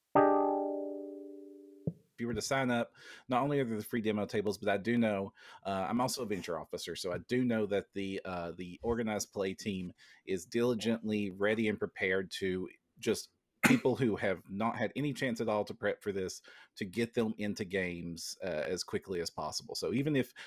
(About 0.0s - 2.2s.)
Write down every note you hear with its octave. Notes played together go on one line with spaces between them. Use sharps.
D4 G4 G#4 D#5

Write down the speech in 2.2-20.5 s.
you were to sign up, not only are there the free demo tables, but I do know uh, I'm also a venture officer, so I do know that the uh, the organized play team is diligently ready and prepared to just people who have not had any chance at all to prep for this to get them into games uh, as quickly as possible. So even if